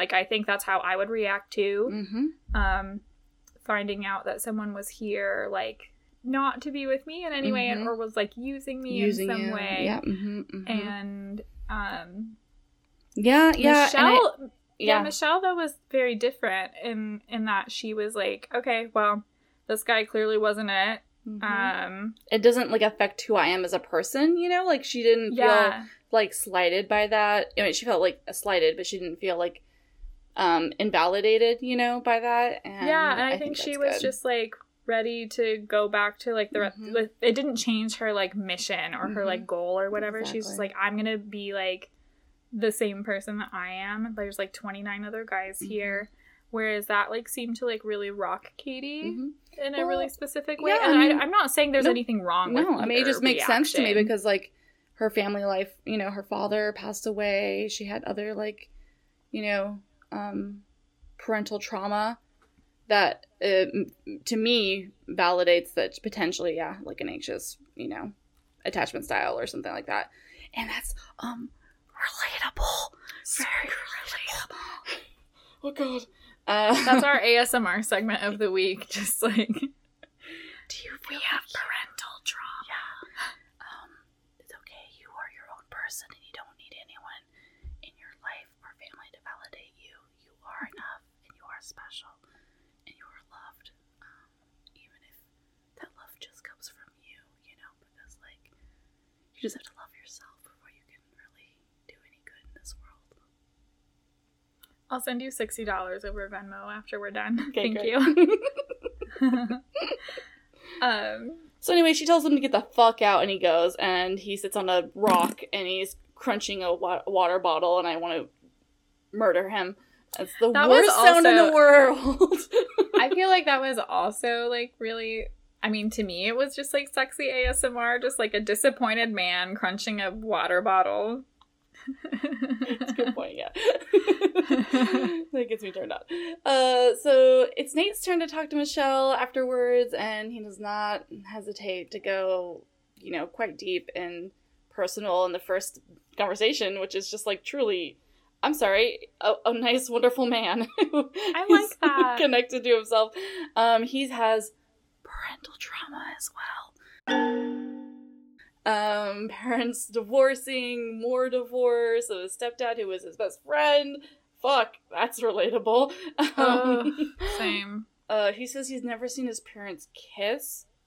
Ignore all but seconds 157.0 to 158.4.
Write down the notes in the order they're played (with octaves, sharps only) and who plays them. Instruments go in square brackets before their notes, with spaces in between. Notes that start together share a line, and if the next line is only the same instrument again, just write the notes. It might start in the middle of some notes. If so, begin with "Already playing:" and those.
[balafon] B3 D4 A#4 C5 A5